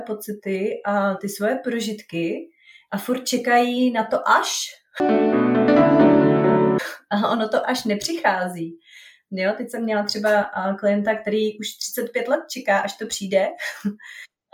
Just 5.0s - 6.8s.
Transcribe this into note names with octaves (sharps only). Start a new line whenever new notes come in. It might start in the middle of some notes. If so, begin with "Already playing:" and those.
Already playing: D4 F#4
A3
B2
A3
D4
D3 E4
F#3 A3 D4
D3
F#3 A3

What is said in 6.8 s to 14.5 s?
A ono to až nepřichází. Jo, teď jsem měla třeba klienta, který už 35 let čeká, až to přijde.